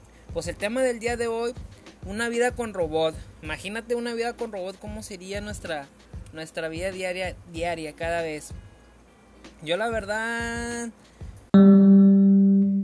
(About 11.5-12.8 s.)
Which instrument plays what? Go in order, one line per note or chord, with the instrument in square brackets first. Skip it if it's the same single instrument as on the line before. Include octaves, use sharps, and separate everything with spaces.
[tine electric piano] G3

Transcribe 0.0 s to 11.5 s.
Pues el tema del día de hoy, una vida con robot. Imagínate una vida con robot, cómo sería nuestra, nuestra vida diaria, diaria cada vez. Yo la verdad,